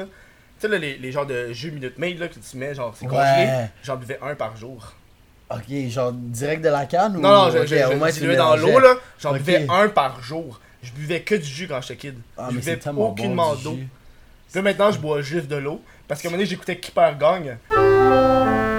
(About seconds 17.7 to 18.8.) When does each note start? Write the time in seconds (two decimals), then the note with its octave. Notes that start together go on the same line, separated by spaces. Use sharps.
17.71 A4
17.75 A2 G4
17.98 C4
18.09 C5
18.20 A2
18.43 A3 A4